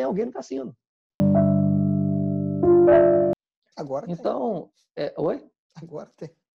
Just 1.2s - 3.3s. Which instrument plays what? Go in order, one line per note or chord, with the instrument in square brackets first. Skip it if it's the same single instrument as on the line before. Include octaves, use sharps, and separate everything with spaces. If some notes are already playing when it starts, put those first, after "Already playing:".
Already playing: [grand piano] G2 D3 D5
E5
F4
D5
E5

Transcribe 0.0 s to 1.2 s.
alguém no cassino.